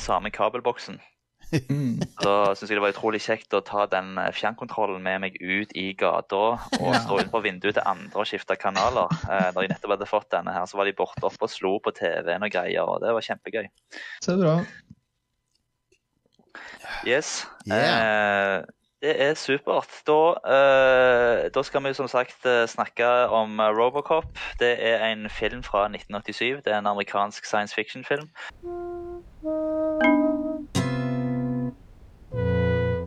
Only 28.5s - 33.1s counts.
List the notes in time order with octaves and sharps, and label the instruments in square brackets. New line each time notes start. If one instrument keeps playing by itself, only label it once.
[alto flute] F4
D#4
[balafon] B3 D4
[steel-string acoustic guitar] C3 B3 F4 E5
[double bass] F2 [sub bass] A#2 [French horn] B4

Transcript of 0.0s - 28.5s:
samme kabelboksen. Mm. Da syns jeg det var utrolig kjekt å ta den eh, fjernkontrollen med meg ut i gata og Ja. stå utenfor vinduet til andre og skifte kanaler. Eh, når jeg nettopp hadde fått denne her, så var de borte oppe og slo på TV-en og greier, og det var kjempegøy. Så bra. Yes. Yeah. Eh, det er supert. Da, uh, da skal vi som sagt eh, snakke om eh, Robocop. Det er en film fra 1987. Det er en amerikansk science fiction-film.